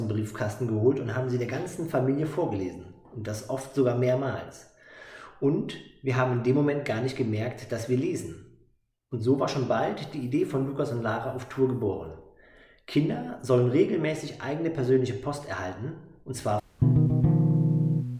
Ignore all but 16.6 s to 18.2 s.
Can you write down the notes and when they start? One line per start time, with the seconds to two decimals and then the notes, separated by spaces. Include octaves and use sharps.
16.82 B2 D3 E3
16.96 D#3
17.10 D#3
17.24 D#3 F3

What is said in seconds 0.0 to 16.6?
dem Briefkasten geholt und haben sie der ganzen Familie vorgelesen. Und das oft sogar mehrmals. Und wir haben in dem Moment gar nicht gemerkt, dass wir lesen. Und so war schon bald die Idee von Lukas und Lara auf Tour geboren. Kinder sollen regelmäßig eigene persönliche Post erhalten, und zwar